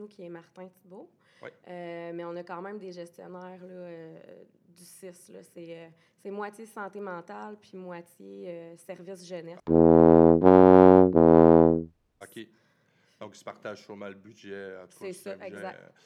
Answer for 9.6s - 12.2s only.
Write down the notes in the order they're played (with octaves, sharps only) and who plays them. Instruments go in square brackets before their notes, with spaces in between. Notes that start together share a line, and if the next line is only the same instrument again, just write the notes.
[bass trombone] E2
F#2
E2